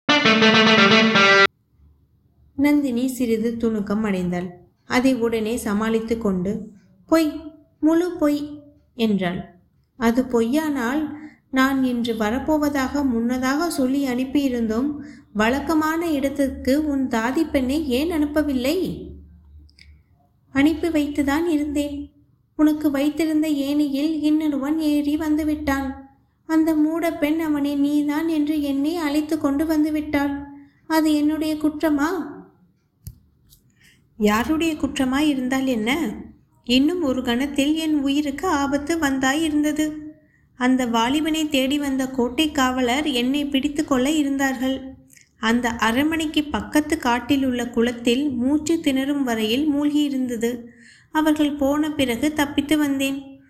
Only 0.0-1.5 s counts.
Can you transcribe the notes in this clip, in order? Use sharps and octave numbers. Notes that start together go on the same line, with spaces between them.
D4
A3
A3
A3
A3
G3
A3
G3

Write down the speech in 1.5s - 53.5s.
நந்தினி சிறிது துணுக்கம் அடைந்தாள். அதை உடனே சமாளித்து கொண்டு பொய் முழு பொய் என்றாள். அது பொய்யானால் நான் இன்று வரப்போவதாக முன்னதாக சொல்லி அனுப்பியிருந்தோம். வழக்கமான இடத்துக்கு உன் தாதி பெண்ணை ஏன் அனுப்பவில்லை? அனுப்பி வைத்துதான் இருந்தேன். உனக்கு வைத்திருந்த ஏனியில் இன்னொருவன் ஏறி வந்துவிட்டான். அந்த மூட பெண் அவனை நீதான் என்று எண்ணி அழைத்து கொண்டு வந்துவிட்டாள். அது என்னுடைய குற்றமா? யாருடைய குற்றமாய் இருந்தால் என்ன? இன்னும் ஒரு கணத்தில் என் உயிருக்கு ஆபத்து வந்தாய் இருந்தது. அந்த வாலிபனை தேடி வந்த கோட்டை காவலர் என்னை பிடித்து கொள்ள இருந்தார்கள். அந்த அரண்மனைக்கு பக்கத்து காட்டில் உள்ள குளத்தில் மூச்சு திணறும் வரையில் மூழ்கி இருந்தது. அவர்கள் போன பிறகு தப்பித்து வந்தேன்.